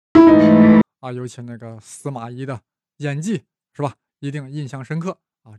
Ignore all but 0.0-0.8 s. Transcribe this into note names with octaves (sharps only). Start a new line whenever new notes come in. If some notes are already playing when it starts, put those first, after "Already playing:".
E4
G#2 E3 A3 D#4